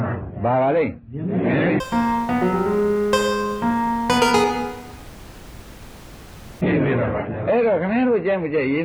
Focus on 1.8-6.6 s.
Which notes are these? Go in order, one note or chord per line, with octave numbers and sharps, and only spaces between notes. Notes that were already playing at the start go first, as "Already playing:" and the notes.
Already playing: C5
A#3
B3
F#3
G3
G#3
C5
A#3
B3 B4
A#4
B3 G#4